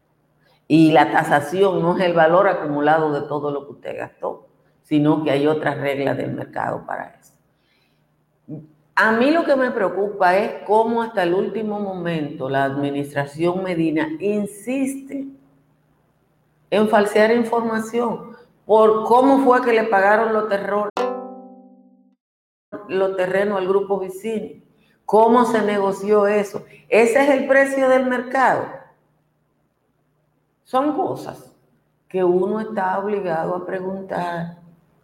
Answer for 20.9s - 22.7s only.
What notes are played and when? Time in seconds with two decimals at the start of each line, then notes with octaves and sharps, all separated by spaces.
20.97 G3 B3 C4